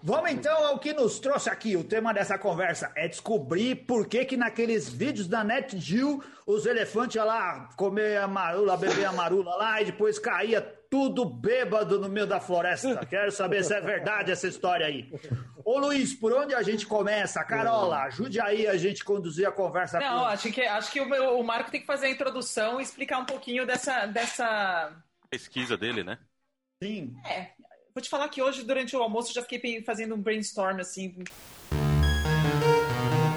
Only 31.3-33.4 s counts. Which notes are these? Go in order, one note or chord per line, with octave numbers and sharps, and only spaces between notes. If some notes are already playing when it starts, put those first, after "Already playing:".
D2
G#6
D#3
D3
A#4
B2
D#3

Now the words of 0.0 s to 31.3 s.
Vamos então ao que nos trouxe aqui. O tema dessa conversa é descobrir por que que naqueles vídeos da NetGeo os elefantes iam lá comer a marula, beber a marula lá e depois caía tudo bêbado no meio da floresta. Quero saber se é verdade essa história aí. Ô Luiz, por onde a gente começa? Carola, ajude aí a gente conduzir a conversa. Não, acho que, acho que o, meu- o Marco tem que fazer a introdução e explicar um pouquinho dessa. dessa... Pesquisa dele, né? Sim. É, vou te falar que hoje, durante o almoço, eu já fiquei fazendo um brainstorm assim,